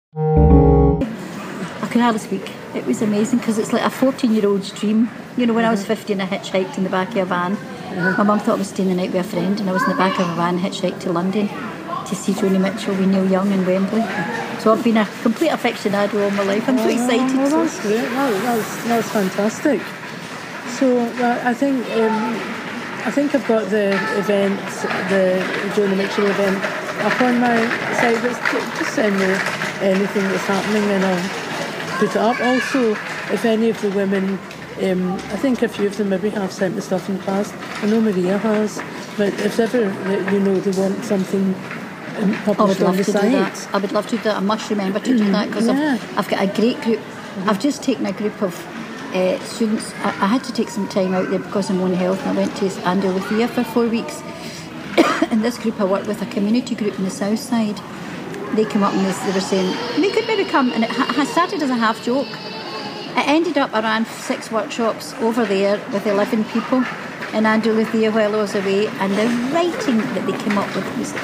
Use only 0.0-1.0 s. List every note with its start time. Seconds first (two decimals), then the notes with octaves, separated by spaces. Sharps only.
0.15 D#3
0.36 C#2 D3
0.50 C2 C#3 F3